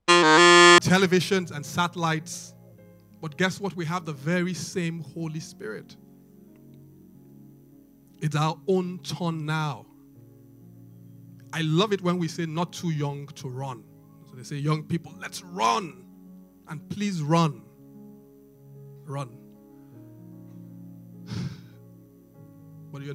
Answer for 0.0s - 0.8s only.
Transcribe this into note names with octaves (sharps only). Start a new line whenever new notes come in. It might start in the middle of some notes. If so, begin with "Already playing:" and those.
F3
D#3
F3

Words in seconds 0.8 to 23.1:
televisions and satellites, but guess what? We have the very same Holy Spirit. It's our own turn now. I love it when we say not too young to run. So they say, young people, let's run. And please run. Run. but you're